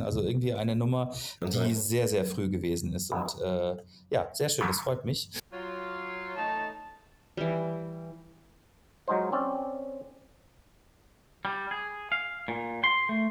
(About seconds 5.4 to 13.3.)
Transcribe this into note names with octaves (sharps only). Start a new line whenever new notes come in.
F#3 F4 C#5
A3 D#4 A5
E3 G3
F#3 G#3 D#4 F4 C5
C4 C#4 D5
G3
G#4
F5
A#2
C6
A3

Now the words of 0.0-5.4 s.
Also irgendwie eine Nummer, die sehr, sehr früh gewesen ist. Und äh, ja, sehr schön, das freut mich.